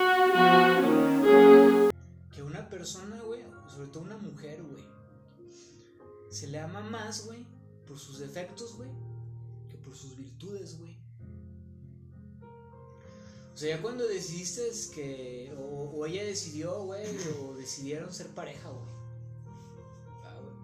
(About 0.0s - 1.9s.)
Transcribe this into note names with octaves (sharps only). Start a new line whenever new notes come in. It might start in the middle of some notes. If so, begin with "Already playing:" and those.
Already playing: F#4
F3 B3 F#4
D#3 A#3 C#4
F#3 A#3 C#4 G#4